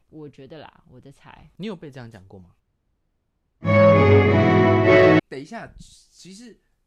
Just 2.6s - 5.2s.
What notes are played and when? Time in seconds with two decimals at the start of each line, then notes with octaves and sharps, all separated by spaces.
3.64 G#2 E3 C#5
3.95 G2 B2 D4 G#4
4.28 G#2 B2 E3 E4 F#4
4.84 E3 D#4 F#4 A4 C#5 E5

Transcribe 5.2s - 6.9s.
等一下，其实。